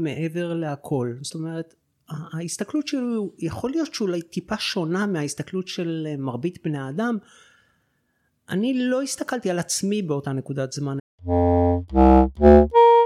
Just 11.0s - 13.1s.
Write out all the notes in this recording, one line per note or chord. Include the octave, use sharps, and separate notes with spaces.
F2
C2
D2
A#4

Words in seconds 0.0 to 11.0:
מעבר להכל. זאת אומרת, ההסתכלות שלי יכול להיות שאולי טיפה שונה מההסתכלות של אה, מרבית בני האדם. אני לא הסתכלתי על עצמי באותה נקודת זמן,